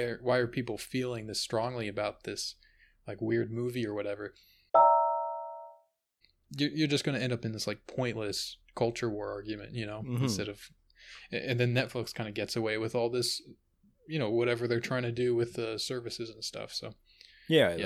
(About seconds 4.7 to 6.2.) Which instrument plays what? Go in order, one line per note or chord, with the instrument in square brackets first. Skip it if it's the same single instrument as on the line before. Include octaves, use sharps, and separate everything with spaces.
[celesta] D5 E5 G5 A#5 E6